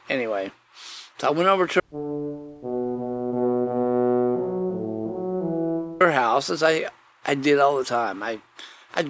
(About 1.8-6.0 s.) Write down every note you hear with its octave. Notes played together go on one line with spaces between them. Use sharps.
D3
B2
B2
B2
B2
F#3
A2
F#3
E3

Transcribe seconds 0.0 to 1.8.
Anyway, so I went over to